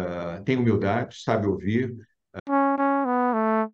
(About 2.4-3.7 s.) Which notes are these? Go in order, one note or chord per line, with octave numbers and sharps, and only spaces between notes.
C#4
C#4
B3
A3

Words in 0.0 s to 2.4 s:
tem humildade, sabe ouvir